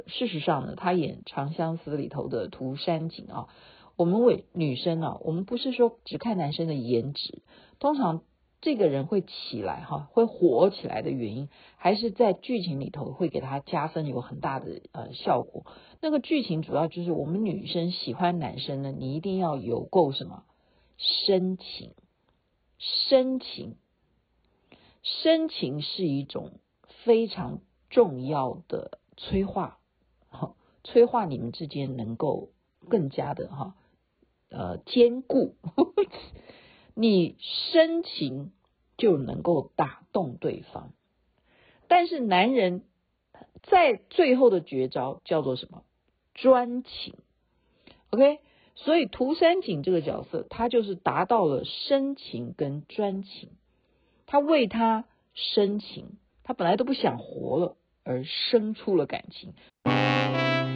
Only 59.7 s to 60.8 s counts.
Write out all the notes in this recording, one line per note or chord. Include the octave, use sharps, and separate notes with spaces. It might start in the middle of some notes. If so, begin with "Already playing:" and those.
G#2 C3 B3 D4 C#6
E4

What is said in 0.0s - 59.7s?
事实上呢，他演《长相思》里头的涂山璟啊，我们为女生啊，我们不是说只看男生的颜值，通常。这个人会起来哈，会火起来的原因，还是在剧情里头会给他加分有很大的呃效果。那个剧情主要就是我们女生喜欢男生呢，你一定要有够什么深情，深情，深情是一种非常重要的催化，哈，催化你们之间能够更加的哈呃坚固。你深情就能够打动对方，但是男人在最后的绝招叫做什么？专情。OK，所以涂山璟这个角色，他就是达到了深情跟专情。他为他深情，他本来都不想活了，而生出了感情，